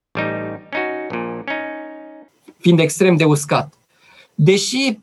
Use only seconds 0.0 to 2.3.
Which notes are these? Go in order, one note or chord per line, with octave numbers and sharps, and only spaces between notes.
A1 G3 D#4
C#4 D#4 F#4
A#1 A#2
C#4 D#4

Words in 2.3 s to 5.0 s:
fiind extrem de uscat. Deși